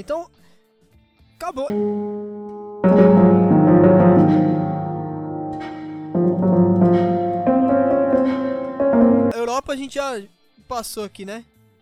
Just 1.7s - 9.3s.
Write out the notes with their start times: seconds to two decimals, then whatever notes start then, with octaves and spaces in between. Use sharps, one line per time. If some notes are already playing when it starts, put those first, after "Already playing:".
Already playing: G#3
2.84 F#3
2.91 G#3
2.98 F#3
3.17 F3
3.51 D#3
3.67 F3
3.83 F#3
4.00 F3
4.17 D#3
6.15 F3
6.24 F#3
6.33 F3
6.42 F#3
6.52 F3
6.81 F3
7.47 C4
7.69 C#4
7.91 C#4
8.13 C4
8.80 C#4
8.93 A#3
9.01 C4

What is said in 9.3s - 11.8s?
Europa a gente já passou aqui, né?